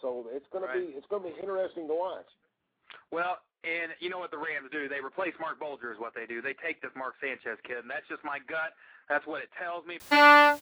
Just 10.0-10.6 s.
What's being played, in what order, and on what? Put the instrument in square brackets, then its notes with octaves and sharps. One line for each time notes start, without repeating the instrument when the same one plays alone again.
[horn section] D4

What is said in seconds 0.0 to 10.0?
So it's going Right. to be it's going to be interesting to watch. Well, and you know what the Rams do? They replace Marc Bulger is what they do. They take this Mark Sanchez kid, and that's just my gut. That's what it tells me.